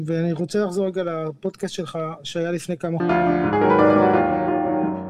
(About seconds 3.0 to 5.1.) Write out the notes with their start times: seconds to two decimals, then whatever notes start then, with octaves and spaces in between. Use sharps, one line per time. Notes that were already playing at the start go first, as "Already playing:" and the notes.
Already playing: D3 F3
3.09 D2 F4
3.27 D3 F3
3.44 G#2
3.53 G#4
3.61 D#3 F#3 A#4
3.70 B4
3.79 G#2 D5
3.90 D5
3.96 D#3 F#3
4.02 F#4
4.13 D#2 F4
4.30 D#3 F#3
4.48 D#2 F4
4.65 D#3 F#3
4.83 F#2